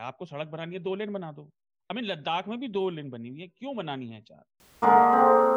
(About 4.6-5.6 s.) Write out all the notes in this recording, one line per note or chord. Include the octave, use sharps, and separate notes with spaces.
D3 G#3 A#3
C4